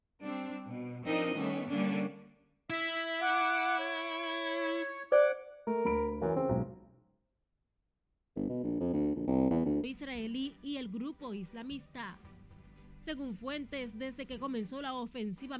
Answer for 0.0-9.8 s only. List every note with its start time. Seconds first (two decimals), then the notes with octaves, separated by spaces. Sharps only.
0.22 G3 C4 D4
0.67 B2
1.06 F3 C4 D4 D#4 A#4 D#5
1.36 D#3 G3 A3 B3 C#4
1.70 D3 G3 A#3 C#4 D4
2.70 E4 E5
3.21 F#5 D6
3.79 C#5
5.12 C5 D5 F#5 D6
5.67 A3 A#4
5.85 D2 B5 D7
6.22 F#2 E3
6.36 C#3 C4
6.49 B1 G#2
8.36 G1
8.49 B2
8.63 A#1
8.80 F2
8.93 D2
9.15 A#1
9.27 C2
9.50 E2
9.66 D2